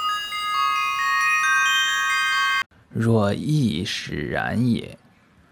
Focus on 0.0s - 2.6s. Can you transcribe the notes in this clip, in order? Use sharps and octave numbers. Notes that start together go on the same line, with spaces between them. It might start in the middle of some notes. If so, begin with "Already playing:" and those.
Already playing: D#6
G#6
C7
C#6
D#7
A#6
D#7
G6
G7
G#6
C7
C#6